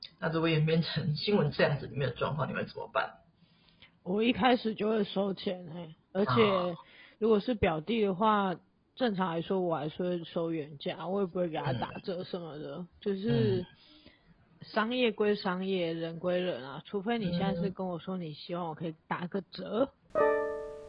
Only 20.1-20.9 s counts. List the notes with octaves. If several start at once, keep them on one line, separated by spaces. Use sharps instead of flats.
A4 D5 D#5